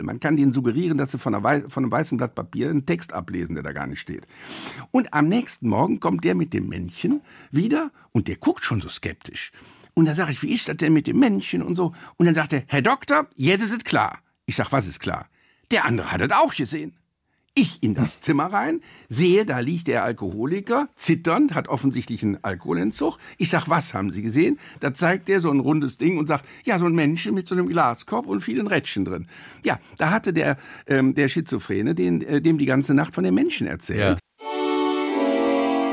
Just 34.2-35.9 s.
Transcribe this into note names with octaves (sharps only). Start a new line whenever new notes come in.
D4 F#4 A4
A#3 C#4 E4 G4